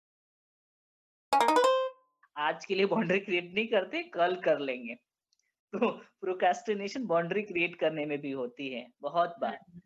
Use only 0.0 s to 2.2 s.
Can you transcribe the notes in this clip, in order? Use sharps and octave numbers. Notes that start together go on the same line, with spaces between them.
C#4
A#3
D#4
B4
C5